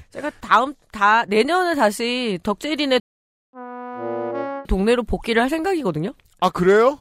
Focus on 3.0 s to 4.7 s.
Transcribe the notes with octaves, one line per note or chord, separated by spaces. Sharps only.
B3
A#2
C#4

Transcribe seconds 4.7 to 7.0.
동네로 복귀를 할 생각이거든요. 아, 그래요?